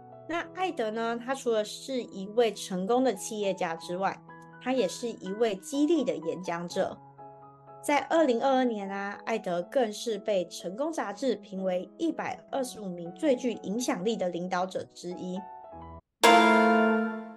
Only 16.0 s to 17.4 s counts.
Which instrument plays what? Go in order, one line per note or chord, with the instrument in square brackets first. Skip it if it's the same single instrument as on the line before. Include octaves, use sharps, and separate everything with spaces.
[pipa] F3 E4 F4 [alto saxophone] A3 [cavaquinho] A#4 F5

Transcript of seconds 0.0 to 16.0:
那艾德呢？他除了是一位成功的企业家之外，他也是一位激励的演讲者。在二零二二年啊，艾德更是被《成功》杂志评为一百二十五名最具影响力的领导者之一。